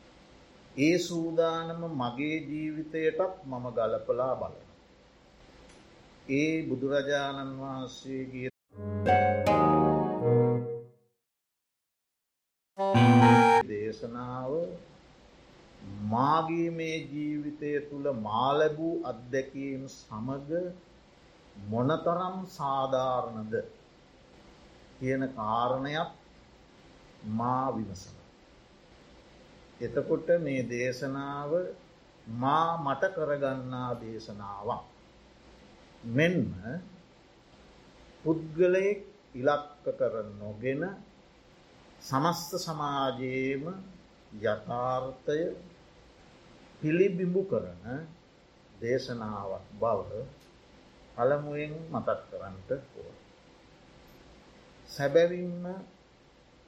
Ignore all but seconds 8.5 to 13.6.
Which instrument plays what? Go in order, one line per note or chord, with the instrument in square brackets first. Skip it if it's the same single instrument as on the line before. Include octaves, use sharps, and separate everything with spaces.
[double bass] G2 G#3
[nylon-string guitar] C5 C#5 F#5
[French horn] D#2 [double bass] F#3 D#4 [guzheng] G#3
[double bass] B2 [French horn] A#4
[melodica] G3
[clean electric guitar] A#2 B3 [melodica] G5
[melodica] A#4 G5 G#5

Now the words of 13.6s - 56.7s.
දේශනාව මාගේ මේ ජීවිතය තුළ මාලැබූ අත්දැකීම් සමග මොනතරම් සාධාරණද කියන කාරණයක් මා විමසන. එතකොට මේ දේශනාව මා මට කරගන්නා දේශනාවක්. මෙන්ම පුද්ගලයෙක් ඉලක්ක කර නොගෙන සමස්ත සමාජයේම යථාර්ථය පිළිබිඹු කරන දේශනාවක් බව පළමුුවෙන් මතත් කරන්නට ඕ. සැබැවින්ම